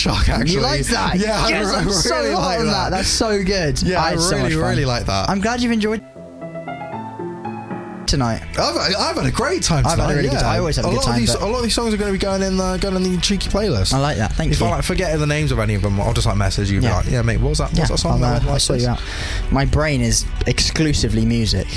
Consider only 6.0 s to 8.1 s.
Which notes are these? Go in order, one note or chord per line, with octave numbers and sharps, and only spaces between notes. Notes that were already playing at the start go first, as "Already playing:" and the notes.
Already playing: C3 E5
F2
E3 E5
E5
C3 F5
G#5
A2 A5
F3
A2 G#5
B1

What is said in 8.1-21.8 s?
tonight. I've, I've had a great time. Tonight, I've had a really good yeah. time. I always have a good lot time, Of these, a lot of these songs are going to be going in the going in the cheeky playlist. I like that. Thank if you. I like forget the names of any of them, I'll just like message you. Yeah. Like, yeah, mate. What was that? What's Yeah, that song? I'll, uh, that I'll sort you out. My brain is exclusively music.